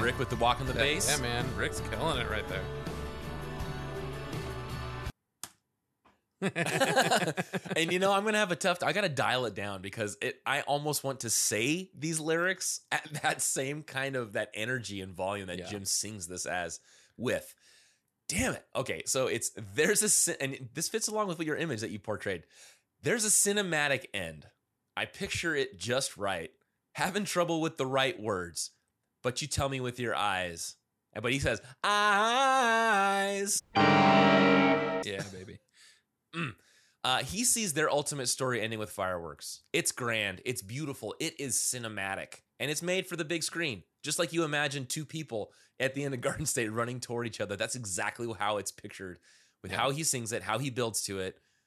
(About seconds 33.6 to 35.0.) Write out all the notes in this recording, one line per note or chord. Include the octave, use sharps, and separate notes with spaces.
G#2 D3 G3 C#4 A#4 E5 G5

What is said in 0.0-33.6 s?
Rick with the walk on the Yeah, bass. yeah, man, Rick's killing it right there. and you know, I'm gonna have a tough. I gotta dial it down because it. I almost want to say these lyrics at that same kind of that energy and volume that Yeah. Jim sings this as with. Damn it. Okay, so it's there's a cin- and this fits along with your image that you portrayed. There's a cinematic end. I picture it just right. Having trouble with the right words, but you tell me with your eyes. But he says eyes.